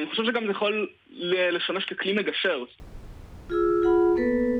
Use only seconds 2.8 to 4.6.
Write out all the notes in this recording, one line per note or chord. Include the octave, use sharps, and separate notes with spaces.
F4 G#4 E6
F4 G#4 F#5 B5
A#3 B3 A4 B4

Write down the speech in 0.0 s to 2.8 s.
אני חושב שגם זה יכול לשמש ככלי מגשר זאת